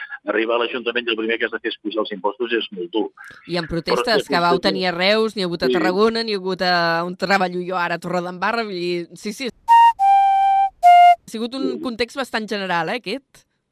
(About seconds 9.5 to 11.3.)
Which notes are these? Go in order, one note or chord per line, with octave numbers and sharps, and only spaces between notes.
A#5
G5
F5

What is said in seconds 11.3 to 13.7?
sigut un Sí. context bastant general, eh, aquest.